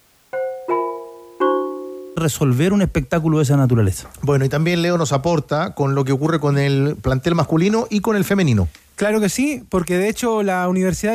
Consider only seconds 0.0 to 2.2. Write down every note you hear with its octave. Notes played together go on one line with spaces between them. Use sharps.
C5 F#5
F4 A#4 E5 G#5 B5
D4 E4 F#4 C5 C#6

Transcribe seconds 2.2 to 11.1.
resolver un espectáculo de esa naturaleza. Bueno, y también Leo nos aporta con lo que ocurre con el plantel masculino y con el femenino. Claro que sí, porque de hecho la Universidad